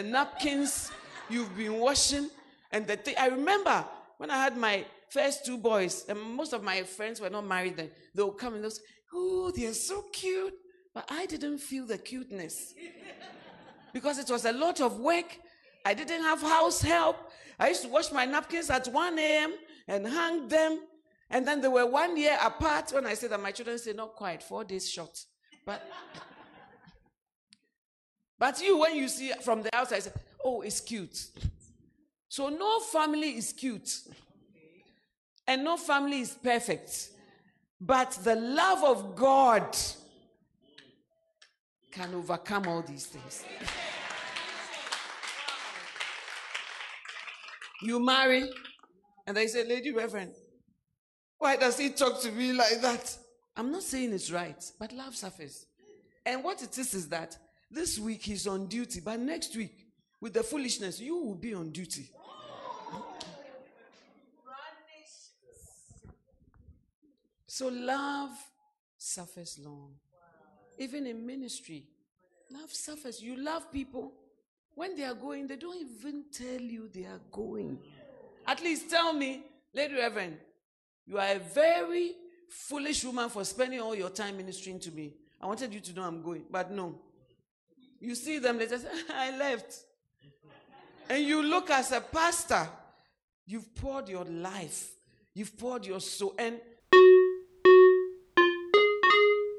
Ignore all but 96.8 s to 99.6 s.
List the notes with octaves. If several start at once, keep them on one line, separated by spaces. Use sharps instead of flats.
F#4
F#4
F4
G#4
F#4
G#4